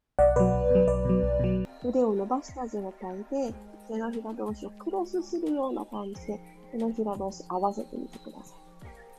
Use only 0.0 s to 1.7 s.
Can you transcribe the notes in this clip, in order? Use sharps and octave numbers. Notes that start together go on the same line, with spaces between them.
B1 D5 F#5
B2 F#3 B4 D5
B1
B2 F#3
B1 B4 D5
B2 F#3
B1
B2 F#3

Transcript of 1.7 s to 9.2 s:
腕を伸ばした状態で、手のひら同士をクロスするような感じで、手のひら同士合わせてみてくださ